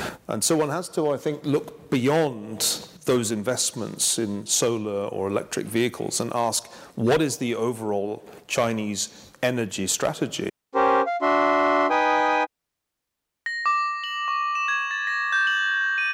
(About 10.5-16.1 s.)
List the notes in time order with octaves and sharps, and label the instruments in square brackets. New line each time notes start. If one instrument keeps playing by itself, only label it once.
[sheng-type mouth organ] C#4 G4 A#4 C5
F5
D4 F#4 E5 C6
D#4 B4 G5 G#5 D#6
[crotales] A#6
D6
F#7
C#6
E7
G#6
A6
A#6
G6
F#7
D#7